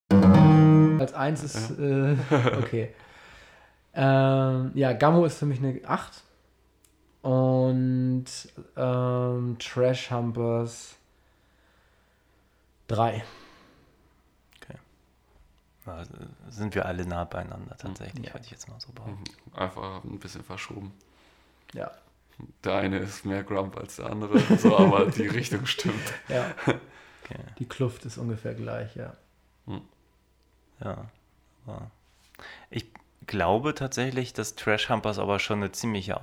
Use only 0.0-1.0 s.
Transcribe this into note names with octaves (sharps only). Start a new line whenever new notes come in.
G2
F#2
D#3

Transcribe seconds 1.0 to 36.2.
als 1 ist äh, okay. ähm, ja, Gammo ist für mich eine 8. Und ähm, Trash Humpers 3. Ja, sind wir alle nah beieinander tatsächlich, Ja. würde ich jetzt mal so behaupten. Einfach ein bisschen verschoben. Ja. Der eine ist mehr Grump als der andere, so, aber die Richtung stimmt. ja. Okay. Die Kluft ist ungefähr gleich, ja. Ja. Aber ich glaube tatsächlich, dass Trash Humpers aber schon eine ziemliche